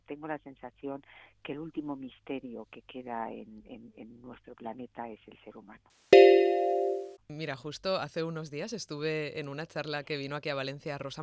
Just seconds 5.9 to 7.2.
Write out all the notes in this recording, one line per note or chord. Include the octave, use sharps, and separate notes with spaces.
F4 G4 C5 D5 F5